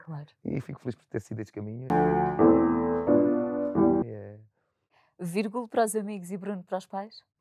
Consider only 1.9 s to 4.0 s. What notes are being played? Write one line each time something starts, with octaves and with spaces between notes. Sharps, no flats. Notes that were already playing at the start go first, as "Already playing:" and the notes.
Already playing: D2 D3 F3
E2 B2 A3 C4
B2 B3 D4 F4
E2 B2 G3